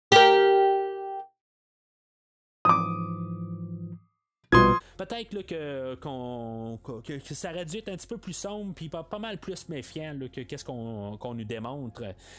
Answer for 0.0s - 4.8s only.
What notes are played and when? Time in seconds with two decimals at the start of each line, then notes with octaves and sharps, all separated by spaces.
0.12 G4 A#4
2.65 G#2 E3 F3 D6 D#6
4.52 A#1 B2 F3 G3 B4 C6 D#6 G#6